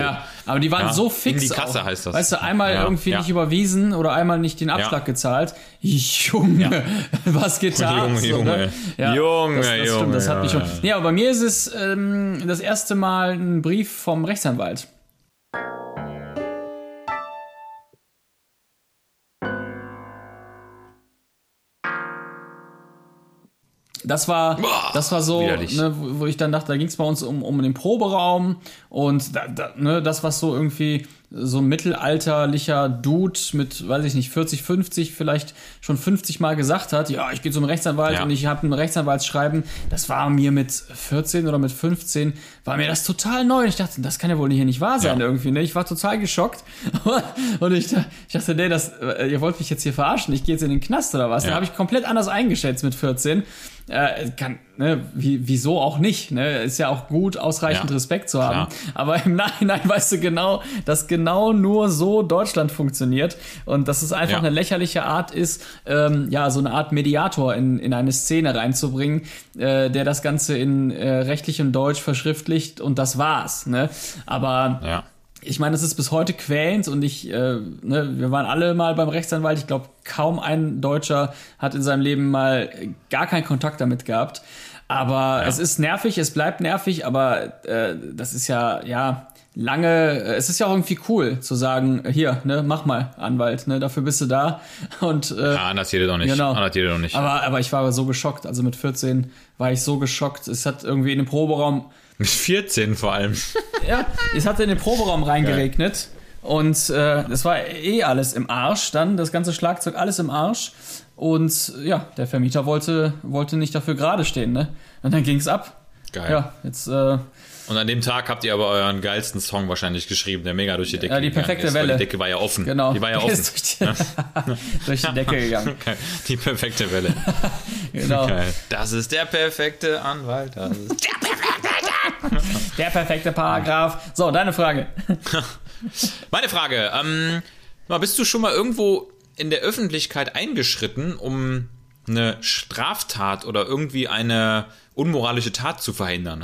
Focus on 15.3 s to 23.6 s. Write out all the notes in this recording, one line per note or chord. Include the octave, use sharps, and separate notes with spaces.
B1 A#3 G#6
D2
D4 G#4
D5 E5 A5
G#1 B3 F#6
D#3 F3 A#3 C#4